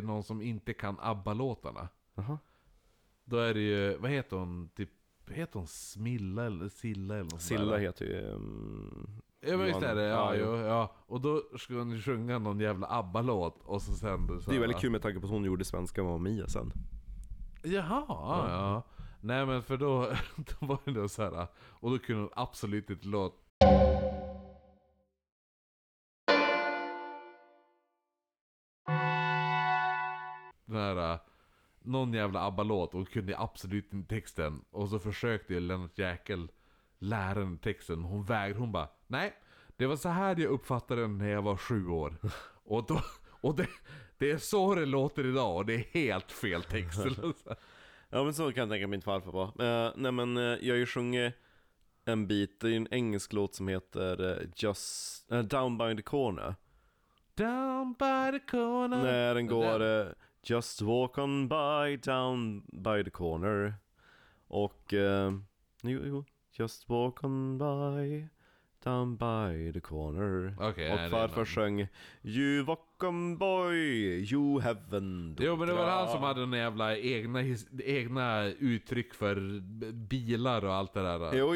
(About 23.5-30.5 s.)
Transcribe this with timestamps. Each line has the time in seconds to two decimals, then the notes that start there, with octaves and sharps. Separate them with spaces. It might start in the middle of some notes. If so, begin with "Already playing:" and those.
23.61 D2 G3 C5 F#5
26.28 D4 F4 B4
28.88 D#3 F#4 A5 B5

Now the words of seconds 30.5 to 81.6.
den här någon jävla ABBA-låt och kunde absolut inte texten. Och så försökte ju Lennart Jäkel lära henne texten, hon vägrade, hon bara Nej, det var så här jag uppfattade den när jag var sju år. Och, då, och det, det är så det låter idag och det är helt fel text. Ja men så kan jag tänka mig min farfar var. Uh, nej men eh, jag har ju sjungit en bit, det är en engelsk låt som heter eh, Just, eh, Down by the corner. Down by the corner. När den går eh, Just walk on by, down by the corner. Och, eh, jo, jo, Just walk on by, Down by the corner. Nej, är och farfar någon- sjöng You welcome boy, you heaven. Jo men det var han som hade den jävla egna, egna uttryck för bilar och allt det där. Jo,